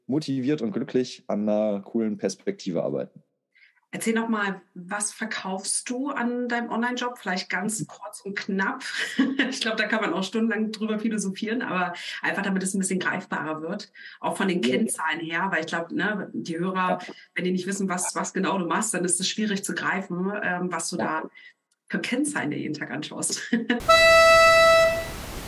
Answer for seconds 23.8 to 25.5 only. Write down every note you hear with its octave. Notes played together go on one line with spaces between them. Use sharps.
E5 E6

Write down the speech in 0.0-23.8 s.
motiviert und glücklich an einer coolen Perspektive arbeiten. Erzähl noch mal, was verkaufst du an deinem Online-Job? Vielleicht ganz kurz und knapp. ich glaube, da kann man auch stundenlang drüber philosophieren, aber einfach damit es ein bisschen greifbarer wird, auch von den Kennzahlen her, weil ich glaube, ne, die Hörer, wenn die nicht wissen, was, was genau du machst, dann ist es schwierig zu greifen, ähm, was du da für Kennzahlen jeden Tag anschaust.